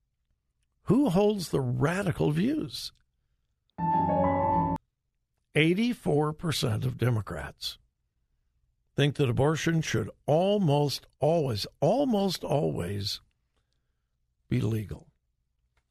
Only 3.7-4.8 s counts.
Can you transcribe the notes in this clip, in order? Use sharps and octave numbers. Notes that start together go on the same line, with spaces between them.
E3 A5
F#2 G#5
F#2 C#5
F#2 B5
A1 A5
E3